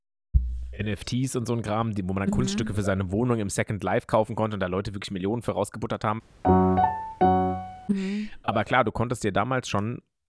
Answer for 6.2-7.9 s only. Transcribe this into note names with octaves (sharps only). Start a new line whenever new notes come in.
F#2 F#3 F#5
F#5
A5
F#2 F#3 F#5